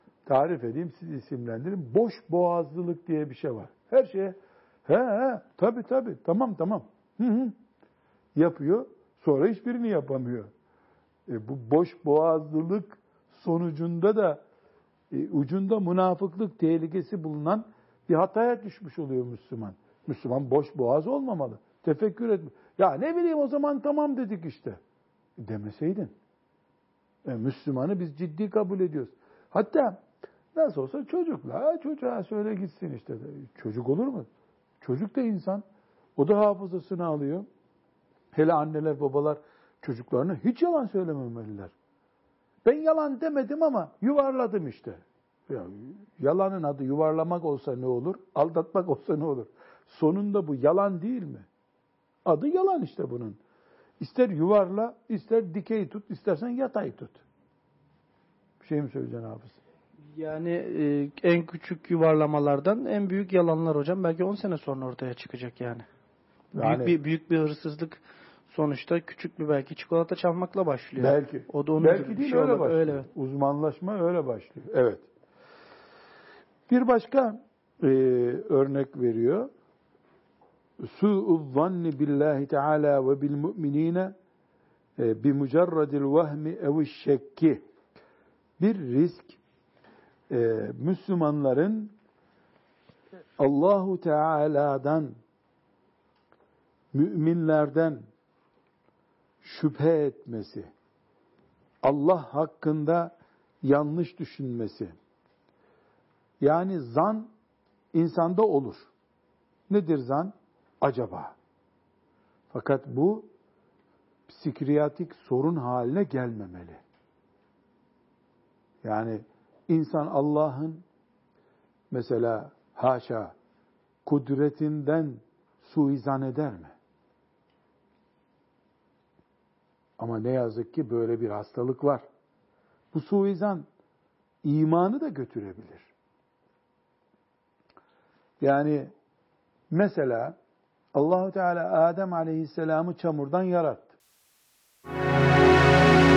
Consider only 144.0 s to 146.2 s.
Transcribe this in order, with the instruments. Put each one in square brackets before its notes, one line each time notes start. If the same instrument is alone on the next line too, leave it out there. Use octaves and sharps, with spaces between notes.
[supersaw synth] E2 C#3 F#4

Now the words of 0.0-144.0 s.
tarif edeyim siz isimlendirin. Boş boğazlılık diye bir şey var. Her şeye he he tabi tabi tamam tamam hı hı yapıyor sonra hiçbirini yapamıyor. E, bu boş boğazlılık sonucunda da e, ucunda münafıklık tehlikesi bulunan bir hataya düşmüş oluyor Müslüman. Müslüman boş boğaz olmamalı. Tefekkür etme. Ya ne bileyim o zaman tamam dedik işte. E, demeseydin. E, Müslümanı biz ciddi kabul ediyoruz. Hatta nasıl olsa çocukla çocuğa söyle gitsin işte. Çocuk olur mu? Çocuk da insan. O da hafızasını alıyor. Hele anneler babalar çocuklarına hiç yalan söylememeliler. Ben yalan demedim ama yuvarladım işte. Ya, yalanın adı yuvarlamak olsa ne olur? Aldatmak olsa ne olur? Sonunda bu yalan değil mi? Adı yalan işte bunun. İster yuvarla, ister dikey tut, istersen yatay tut. Bir şey mi söyleyeceksin Hafız? Yani e, en küçük yuvarlamalardan en büyük yalanlar hocam belki 10 sene sonra ortaya çıkacak yani. yani büyük bir büyük bir hırsızlık sonuçta küçük bir belki çikolata çalmakla başlıyor. Belki. O da onun belki değil şey öyle başlıyor. Öyle. Uzmanlaşma öyle başlıyor. Evet. Bir başka e, örnek veriyor. Su'u zanni billahi teala ve bil mu'minine e, bi mucarradil vehmi ev şekki. Bir risk e, Müslümanların Allahu Teala'dan müminlerden şüphe etmesi, Allah hakkında yanlış düşünmesi. Yani zan insanda olur. Nedir zan? Acaba. Fakat bu psikiyatrik sorun haline gelmemeli. Yani insan Allah'ın mesela haşa kudretinden suizan eder mi? Ama ne yazık ki böyle bir hastalık var. Bu suizan imanı da götürebilir. Yani mesela Allahu Teala Adem Aleyhisselam'ı çamurdan yarattı.